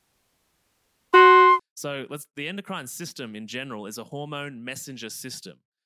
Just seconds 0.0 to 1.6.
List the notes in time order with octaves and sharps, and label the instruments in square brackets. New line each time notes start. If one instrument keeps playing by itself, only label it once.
[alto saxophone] F#4 [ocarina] C6